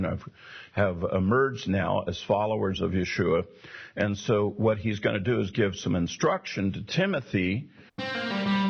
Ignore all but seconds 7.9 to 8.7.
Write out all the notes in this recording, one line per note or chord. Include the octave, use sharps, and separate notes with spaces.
C4
A#3
G3
G3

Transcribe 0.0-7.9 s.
have, have emerged now as followers of Yeshua. And so what he's going to do is give some instruction to Timothy